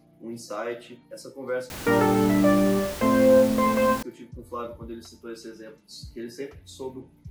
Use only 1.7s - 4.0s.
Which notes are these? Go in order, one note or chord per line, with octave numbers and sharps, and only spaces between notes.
A#2 G3 D4 A#4
A4
A4
E5
D5
A#2 A3 C4 C5
C5
C5